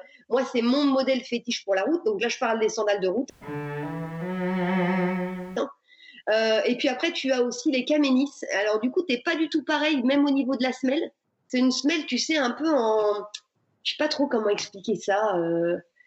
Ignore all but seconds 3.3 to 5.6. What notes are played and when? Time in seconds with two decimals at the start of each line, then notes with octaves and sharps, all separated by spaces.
3.42 D3
3.82 E3
4.21 F#3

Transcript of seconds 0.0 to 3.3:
moi, c'est mon modèle fétiche pour la route. Donc là, je parle des sandales de route.